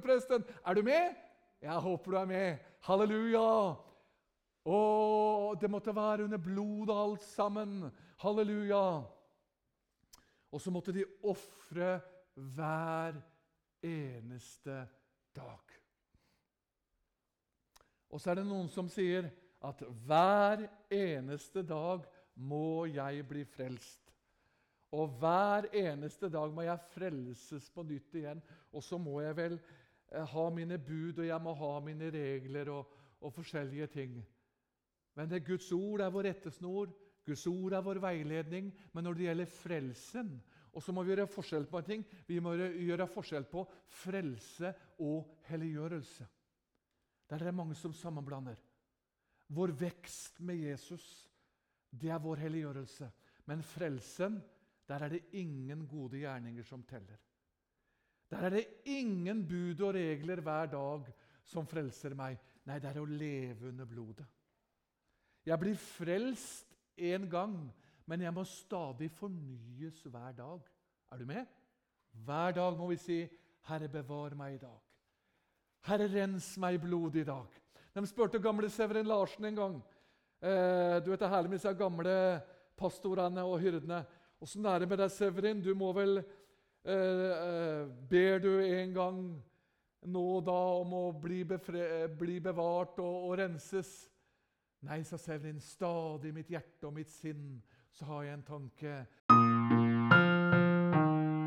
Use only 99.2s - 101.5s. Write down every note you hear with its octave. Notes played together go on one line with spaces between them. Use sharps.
A#2 D#6
A#2
F3 F6
F3
D#3